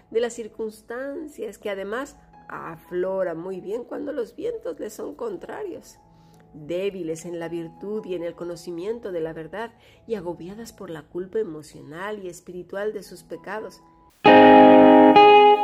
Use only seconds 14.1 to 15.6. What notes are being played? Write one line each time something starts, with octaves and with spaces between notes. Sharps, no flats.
C4 D#4 G#4
G#4